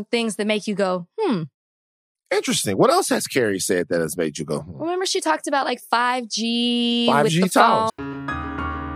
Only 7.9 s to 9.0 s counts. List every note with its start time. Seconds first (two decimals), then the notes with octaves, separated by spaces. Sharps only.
7.98 C#3
8.13 C#3
8.28 D#2 D#6 G#6
8.44 C#3
8.58 D#2 C#6 F6
8.73 C#3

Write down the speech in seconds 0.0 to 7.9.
things that make you go, hmm. Interesting. What else has Keri said that has made you go? hmm? Remember she talked about like 5G, 5G with the towers.